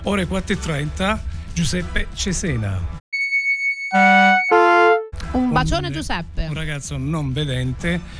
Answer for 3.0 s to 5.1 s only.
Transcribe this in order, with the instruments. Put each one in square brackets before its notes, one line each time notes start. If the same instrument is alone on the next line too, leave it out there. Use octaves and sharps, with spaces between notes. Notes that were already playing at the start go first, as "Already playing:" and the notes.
[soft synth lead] C#7
[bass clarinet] G3 [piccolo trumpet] F#5
[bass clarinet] F4 [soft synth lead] A4 [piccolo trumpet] F5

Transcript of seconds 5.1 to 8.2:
Un bacione a Giuseppe. Un ragazzo non vedente